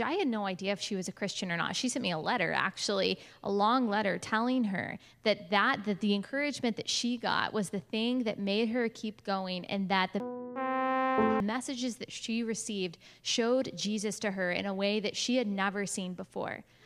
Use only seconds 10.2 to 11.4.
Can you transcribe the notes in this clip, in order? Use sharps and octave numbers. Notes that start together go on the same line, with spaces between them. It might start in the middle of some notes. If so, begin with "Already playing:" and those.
Already playing: B3
C4
A3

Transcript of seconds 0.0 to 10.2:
I had no idea if she was a Christian or not. She sent me a letter, actually, a long letter telling her that that that the encouragement that she got was the thing that made her keep going and that the